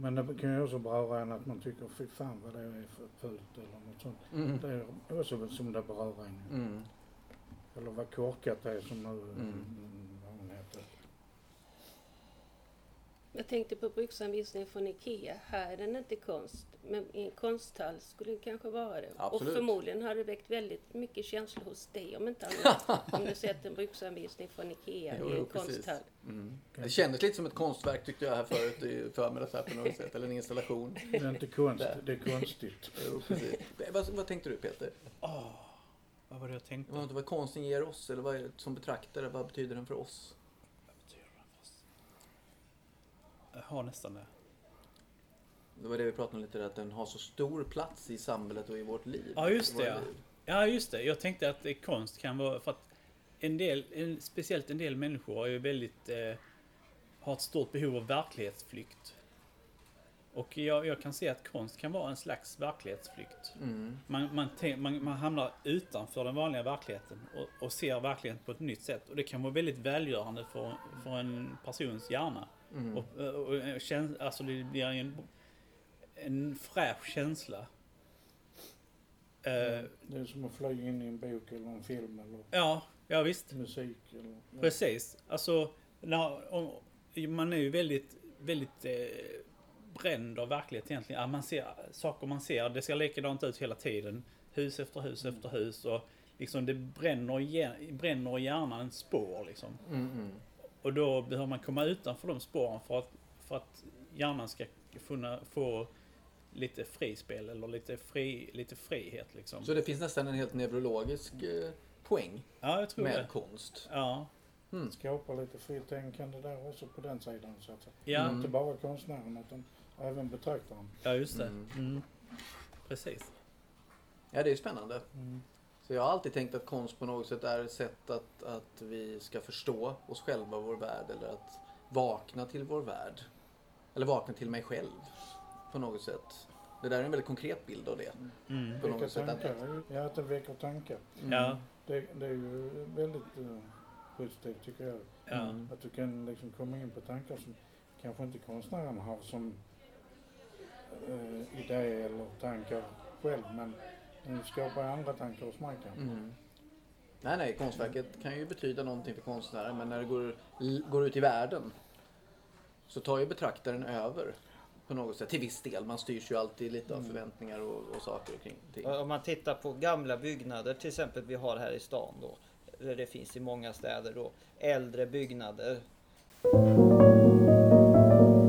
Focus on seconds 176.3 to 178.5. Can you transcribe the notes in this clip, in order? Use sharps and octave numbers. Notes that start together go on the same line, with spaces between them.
B4
A2 C5
F#3 A#3
D5
A2 C#5
F#3 A#3
A2 D#5
F#3 A#3 D#5
A2 E5
D5
F#3 A#3
D5